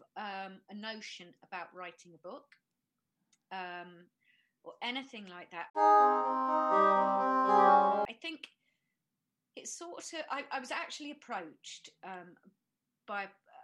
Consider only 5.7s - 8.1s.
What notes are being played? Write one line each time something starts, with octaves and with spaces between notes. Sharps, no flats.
D#4 G#4
C4
C4
D#4
G3 G4
C4
C4
G3
G#4
G4
C#4 F#4
G#3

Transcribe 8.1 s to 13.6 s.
I think it's sort of i, I was actually approached um, by